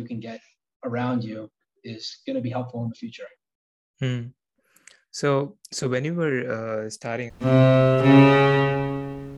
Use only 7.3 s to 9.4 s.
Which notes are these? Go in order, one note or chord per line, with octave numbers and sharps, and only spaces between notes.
C3
C#3